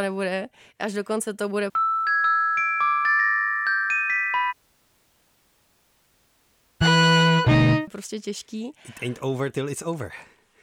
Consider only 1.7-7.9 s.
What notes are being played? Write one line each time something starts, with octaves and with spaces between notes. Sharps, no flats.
E6
G#6
E6
D7
D6
A6
A#6
G6
D#7
B6
B5
E3 B4 F#6
B2 D3 A3 D#4